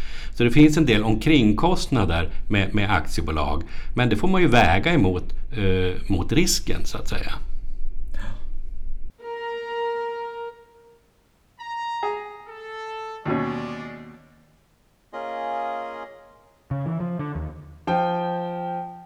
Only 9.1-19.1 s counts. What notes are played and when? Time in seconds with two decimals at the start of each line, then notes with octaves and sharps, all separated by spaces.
9.22 A#4
11.60 A#5
12.03 G#4
12.48 A4
13.26 D#2 B2 G#3 C#4 D5
15.13 A#3 C#4 F4 G#4 D#5
16.71 C#3
16.86 E3
17.00 F3
17.19 D3
17.35 D#2
17.87 F3 G5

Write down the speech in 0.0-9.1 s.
Så det finns en del omkringkostnader med, med aktiebolag. Men det får man ju väga emot eh, mot risken så att säga.